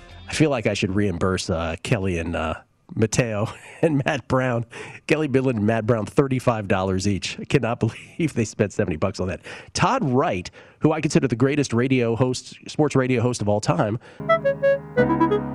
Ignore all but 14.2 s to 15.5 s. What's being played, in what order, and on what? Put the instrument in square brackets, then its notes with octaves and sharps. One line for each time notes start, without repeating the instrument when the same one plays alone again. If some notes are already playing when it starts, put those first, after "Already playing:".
Already playing: [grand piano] D#2 C#3 G#3
[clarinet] E5
C#5
C#5
[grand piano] C#2 C#3 G#3 B3 D#4 [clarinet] B4
[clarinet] E4
E4
G#4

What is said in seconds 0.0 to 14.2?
I feel like I should reimburse uh, Kelly and uh, Mateo and Matt Brown. Kelly Bidlin and Matt Brown, $35 each. I cannot believe they spent 70 bucks on that. Todd Wright, who I consider the greatest radio host, sports radio host of all time,